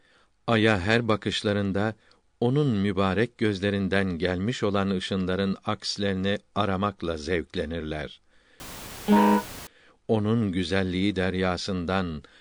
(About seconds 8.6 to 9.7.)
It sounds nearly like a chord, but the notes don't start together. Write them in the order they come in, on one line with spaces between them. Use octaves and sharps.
G#3 D#4 B4